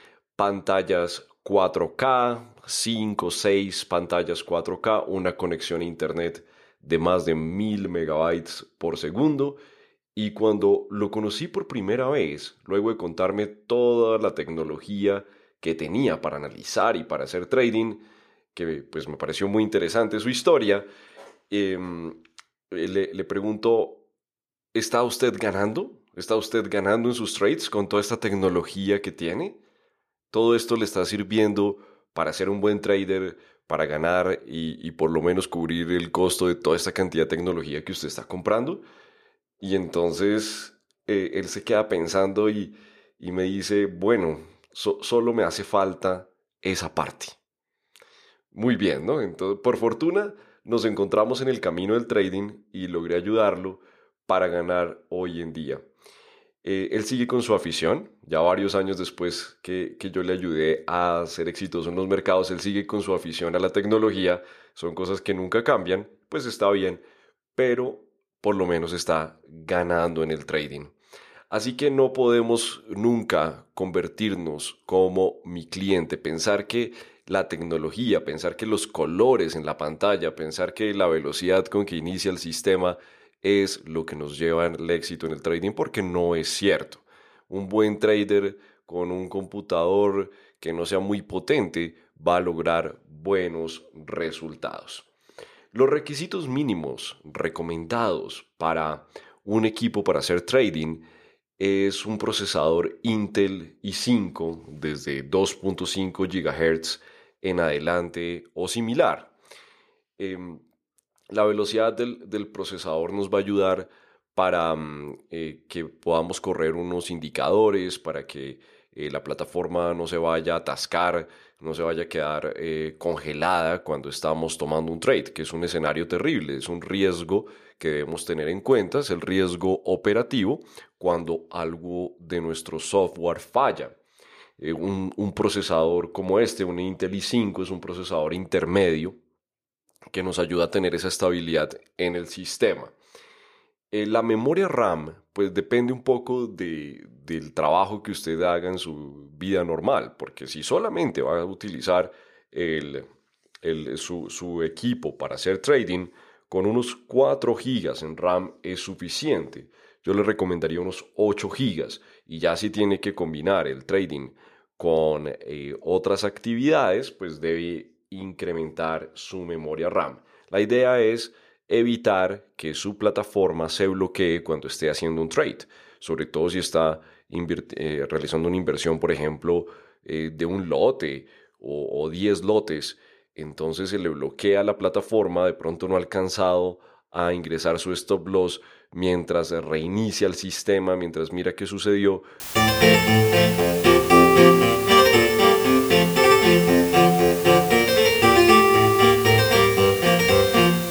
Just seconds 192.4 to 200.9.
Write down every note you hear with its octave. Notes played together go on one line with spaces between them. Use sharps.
A2 D5
C5
F3 A3 A#4
A4
A2
F3 A3
F2
C3 F3 A#3
F2 G4
C3 F3 A#3
A#2
G3 A#3 D5
C5
A#4
A#2 A4
G3 A#3
C3
F3 A3
C3 A4
G4
A4
F3 A3
F2
D3 F3
F2
D3 F3
A#2 A#4
C5
A3
A#4
A#2 G4
F4
A3 G4
A2
G3 A#3
A2 A#4
C5
G3 A#3 A#4
G2
F3 A#3
A#4
G2 C5
F3 A#3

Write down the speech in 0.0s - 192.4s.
Pantallas 4K, 5, 6 pantallas 4K, una conexión a Internet de más de 1000 megabytes por segundo. Y cuando lo conocí por primera vez, luego de contarme toda la tecnología que tenía para analizar y para hacer trading, que pues me pareció muy interesante su historia, em, le, le pregunto, ¿está usted ganando? ¿Está usted ganando en sus trades con toda esta tecnología que tiene? ¿Todo esto le está sirviendo para ser un buen trader, para ganar y, por lo menos cubrir el costo de toda esta cantidad de tecnología que usted está comprando? Y entonces eh, él se queda pensando y, me dice, bueno, solo me hace falta esa parte. Muy bien, ¿no? Entonces, por fortuna, nos encontramos en el camino del trading y logré ayudarlo para ganar hoy en día. Eh, él sigue con su afición, ya varios años después que, que, yo le ayudé a ser exitoso en los mercados, él sigue con su afición a la tecnología, son cosas que nunca cambian, pues está bien, pero por lo menos está ganando en el trading. Así que no podemos nunca convertirnos como mi cliente, pensar que la tecnología, pensar que los colores en la pantalla, pensar que la velocidad con que inicia el sistema es lo que nos lleva al éxito en el trading porque no es cierto. Un buen trader con un computador que no sea muy potente va a lograr buenos resultados. Los requisitos mínimos recomendados para un equipo para hacer trading es un procesador Intel i5 desde 2.5 GHz en adelante o similar. Em, la velocidad del, procesador nos va a ayudar para mm, eh, que podamos correr unos indicadores, para que eh, la plataforma no se vaya a atascar, no se vaya a quedar eh, congelada cuando estamos tomando un trade, que es un escenario terrible, es un riesgo que debemos tener en cuenta, es el riesgo operativo cuando algo de nuestro software falla. Un, un, procesador como este, un Intel i5, es un procesador intermedio que nos ayuda a tener esa estabilidad en el sistema. Eh, la memoria RAM, pues depende un poco de, del trabajo que usted haga en su vida normal, porque si solamente va a utilizar su, equipo para hacer trading, con unos 4 GB en RAM es suficiente. Yo le recomendaría unos 8 GB y ya si tiene que combinar el trading con eh, otras actividades, pues debe incrementar su memoria RAM. La idea es evitar que su plataforma se bloquee cuando esté haciendo un trade, sobre todo si está eh, realizando una inversión, por ejemplo, eh, de un lote o, 10 lotes, entonces se le bloquea la plataforma, de pronto no ha alcanzado a ingresar su stop loss mientras reinicia el sistema, mientras mira qué sucedió,